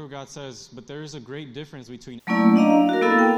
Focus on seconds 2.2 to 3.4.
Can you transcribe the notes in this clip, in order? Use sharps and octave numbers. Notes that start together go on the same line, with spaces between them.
F#3 A3 A#3 C#4 E4 D5
D4 D#5 F5 A#5
F5
F#4 A#4
A#3 B3 E4 A4 F5
G5